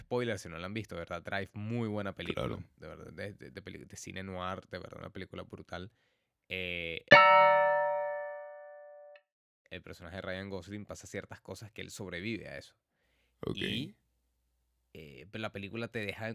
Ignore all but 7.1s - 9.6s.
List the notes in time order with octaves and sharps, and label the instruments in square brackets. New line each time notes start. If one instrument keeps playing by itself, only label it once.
[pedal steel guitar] D5 F#5 A#5 E6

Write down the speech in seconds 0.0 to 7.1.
spoilers si no lo han visto, ¿verdad? Drive, muy buena película. Claro. De verdad, de, de- de de cine noir, de verdad, una película brutal. Eh,